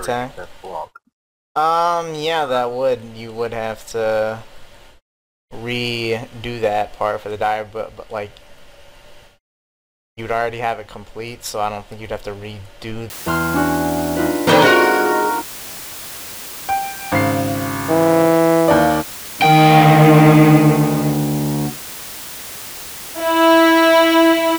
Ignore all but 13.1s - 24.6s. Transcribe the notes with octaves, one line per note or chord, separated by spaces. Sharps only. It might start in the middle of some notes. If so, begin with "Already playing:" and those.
E2 C6 F6
C#4 D4 F#4
D#4 F4 B4
F2 D3 D#3 A#3 C4 A#5
G#3 F4 F#4 A#4
G5
G#1 C#3 C7
E3
D#2 A#3 D5
D2 D#3 G5
E4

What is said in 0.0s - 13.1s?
intact. Um, yeah, that would. You would have to redo that part for the diary, but, but like, you'd already have it complete, so I don't think you'd have to redo